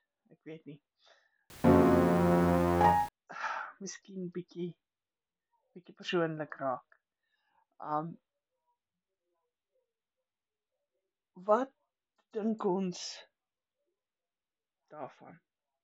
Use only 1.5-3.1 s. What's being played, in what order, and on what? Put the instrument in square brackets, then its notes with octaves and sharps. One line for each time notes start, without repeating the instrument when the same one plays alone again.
[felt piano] F#1 F#4 [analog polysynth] F2
[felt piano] G#5 A#5